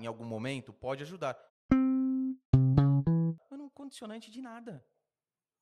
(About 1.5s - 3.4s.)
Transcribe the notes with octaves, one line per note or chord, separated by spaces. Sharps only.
C4
C3
C#3
E3